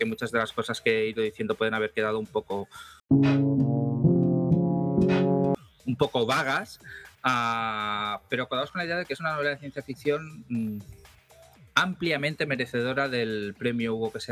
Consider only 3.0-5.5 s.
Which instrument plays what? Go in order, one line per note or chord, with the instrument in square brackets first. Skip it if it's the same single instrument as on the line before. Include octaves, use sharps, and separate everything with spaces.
[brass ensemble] A2 [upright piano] C#3
[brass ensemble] A#2 [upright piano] C#3
[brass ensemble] C3 [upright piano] F3
[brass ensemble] C#3 [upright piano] F3
[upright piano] F#3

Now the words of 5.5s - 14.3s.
un poco vagas, uh, pero quedaos con la idea de que es una novela de ciencia ficción. Mm, ampliamente merecedora del premio Hugo que se